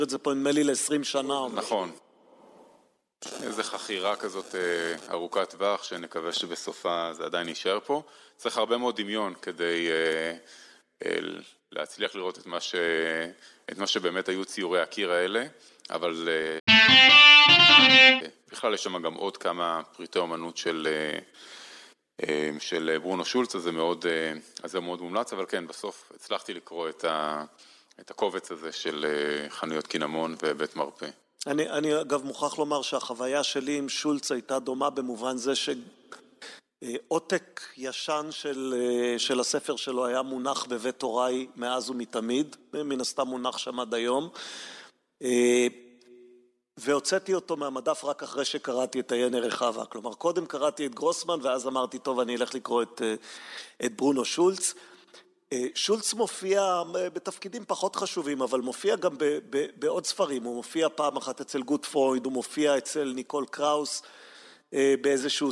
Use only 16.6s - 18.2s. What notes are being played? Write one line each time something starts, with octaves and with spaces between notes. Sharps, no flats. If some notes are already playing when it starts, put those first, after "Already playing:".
A3
C4
D4
F4
F4
D4
C4
C4